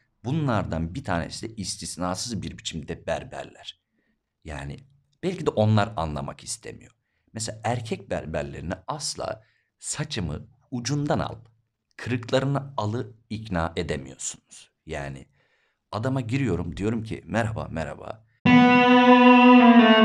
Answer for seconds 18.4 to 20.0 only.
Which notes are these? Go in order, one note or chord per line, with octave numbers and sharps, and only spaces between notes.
B3
A#3
A3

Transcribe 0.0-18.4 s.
Bunlardan bir tanesi de istisnasız bir biçimde berberler. Yani belki de onlar anlamak istemiyor. Mesela erkek berberlerine asla saçımı ucundan al, kırıklarını alı ikna edemiyorsunuz. Yani adama giriyorum diyorum ki merhaba merhaba.